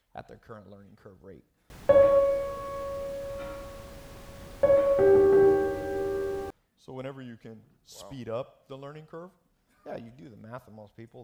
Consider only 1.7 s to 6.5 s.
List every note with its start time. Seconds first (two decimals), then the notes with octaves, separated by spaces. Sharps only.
1.89 C#5
4.63 C#5
4.99 G4
5.15 G4
5.33 G4